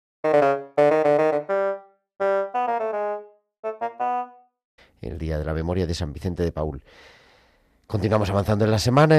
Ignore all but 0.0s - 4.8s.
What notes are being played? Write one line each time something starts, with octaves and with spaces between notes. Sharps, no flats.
D#3
D3
C#3
D3
D#3
D3
D#3
D3
G3
G3
B3
A#3
A3
G#3
A3
A#3
B3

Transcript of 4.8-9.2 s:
el día de la memoria de San Vicente de Paul. Continuamos avanzando en la semana.